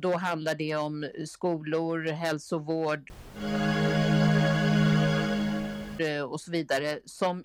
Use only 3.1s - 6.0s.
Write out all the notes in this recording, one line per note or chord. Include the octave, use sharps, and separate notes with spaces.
D#3 G#3 C#5 F5 F#6 G#6